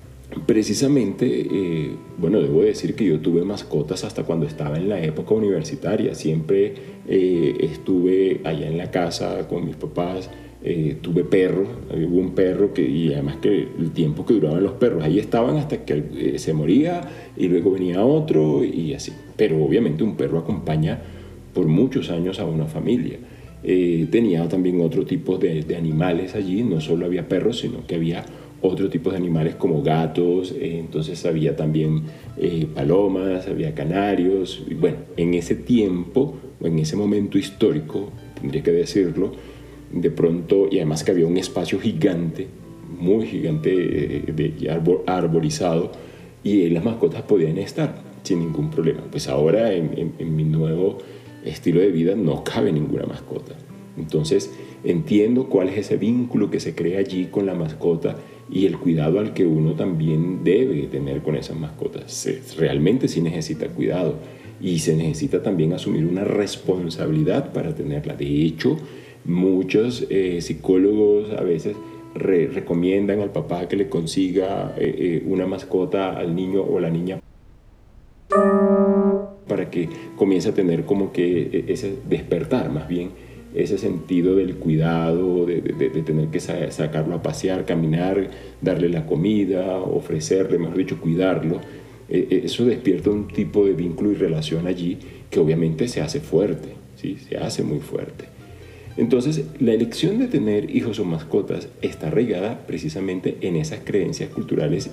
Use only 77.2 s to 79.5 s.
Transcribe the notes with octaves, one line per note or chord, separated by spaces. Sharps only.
G3 G#3 D5 D#5